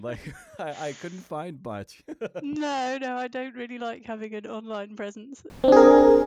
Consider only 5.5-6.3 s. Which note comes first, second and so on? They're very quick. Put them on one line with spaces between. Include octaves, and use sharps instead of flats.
C4 D4 G#4 A#4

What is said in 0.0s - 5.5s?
Like I, I couldn't find much. no, no, I don't really like having an online presence.